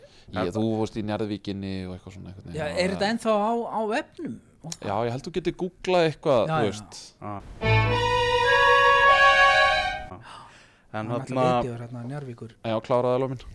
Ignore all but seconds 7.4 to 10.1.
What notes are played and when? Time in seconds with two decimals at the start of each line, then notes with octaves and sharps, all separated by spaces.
7.61 A1 A3 A4
7.90 B4 A#5
8.46 C#5
9.06 D#5 F#5 G5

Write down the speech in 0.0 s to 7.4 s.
ég, Þú fórst í Njarðvíkinni og eitthvað svona einhvern Já, er þetta ennþá á, á vefnum? Já, ég held þú getur googlað eitthvað, Já,